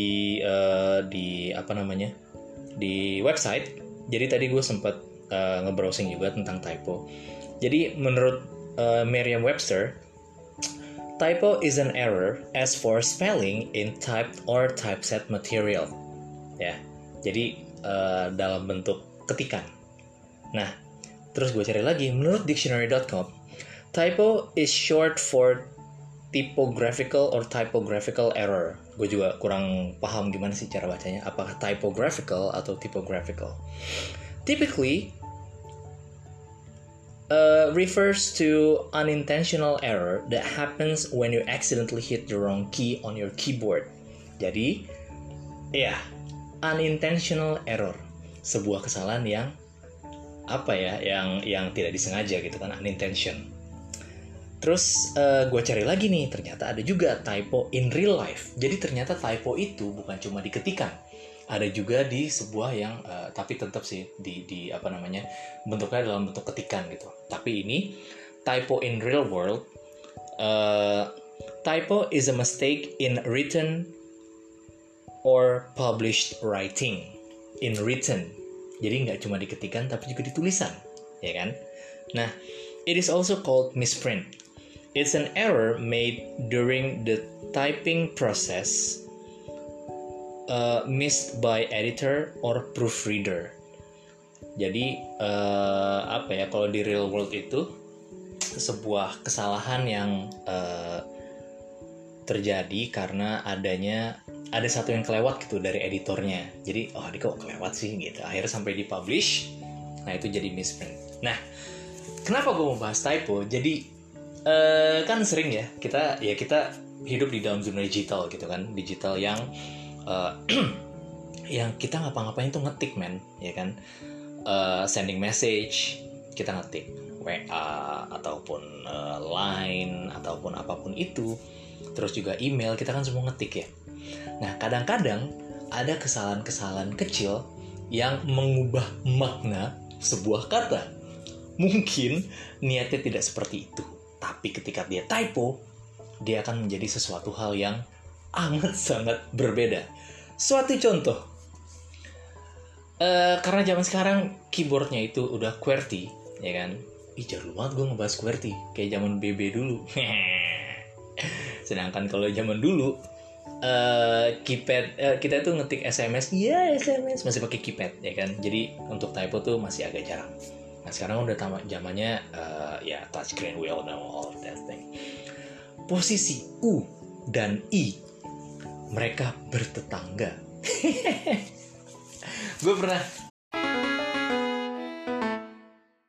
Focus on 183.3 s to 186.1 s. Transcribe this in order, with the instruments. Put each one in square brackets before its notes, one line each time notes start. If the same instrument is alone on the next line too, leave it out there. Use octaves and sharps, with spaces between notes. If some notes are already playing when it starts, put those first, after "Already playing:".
[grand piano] E4 [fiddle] G#4
[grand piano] C#4
B3
C#4
D4
C#4
B3
[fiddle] E4
[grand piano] B3
A3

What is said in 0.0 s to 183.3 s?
eh, di apa namanya di website. Jadi tadi gue sempet eh, nge-browsing juga tentang typo. Jadi menurut eh, Merriam-Webster, typo is an error as for spelling in typed or typeset material. Ya, jadi eh, dalam bentuk ketikan. Nah, terus gue cari lagi menurut dictionary.com, typo is short for typographical or typographical error. Gue juga kurang paham gimana sih cara bacanya. Apakah typographical atau typographical? Typically, uh, refers to unintentional error that happens when you accidentally hit the wrong key on your keyboard. Jadi, ya, unintentional error, sebuah kesalahan yang apa ya, yang yang tidak disengaja gitu kan, unintention. Terus gue cari lagi nih, ternyata ada juga typo in real life. Jadi ternyata typo itu bukan cuma diketikan, ada juga di sebuah yang eh, tapi tetap sih di di apa namanya bentuknya dalam bentuk ketikan gitu. Tapi ini typo in real world. eh, typo is a mistake in written or published writing. In written, jadi nggak cuma diketikan tapi juga di tulisan, ya kan? Nah, it is also called misprint. It's an error made during the typing process uh, missed by editor or proofreader. Jadi uh, apa ya kalau di real world itu sebuah kesalahan yang uh, terjadi karena adanya ada satu yang kelewat gitu dari editornya. Jadi oh ini kok kelewat sih gitu. Akhirnya sampai dipublish. Nah itu jadi misprint. Nah kenapa gue mau bahas typo? Jadi eh, kan sering ya kita ya kita hidup di dalam zona digital gitu kan, digital yang eh, yang kita ngapa-ngapain tuh ngetik men, ya kan, Eh, sending message kita ngetik WA ataupun eh, Line ataupun apa pun itu, terus juga email kita kan semua ngetik ya. Nah kadang-kadang ada kesalahan-kesalahan kecil yang mengubah makna sebuah kata. Mungkin niatnya tidak seperti itu, tapi ketika dia typo, dia akan menjadi sesuatu hal yang amat sangat berbeda. Suatu contoh, Eh, karena zaman sekarang keyboardnya itu udah QWERTY, ya kan? Ih, jauh banget gue ngebahas QWERTY, kayak zaman BB dulu. Sedangkan kalau zaman dulu, eh keypad eh, kita tuh ngetik SMS, ya SMS masih pakai keypad, ya kan? Jadi untuk typo tuh masih agak jarang. Nah sekarang udah tamat zamannya eh, ya touchscreen, we all know all of that thing. Posisi U dan I mereka bertetangga. gue pernah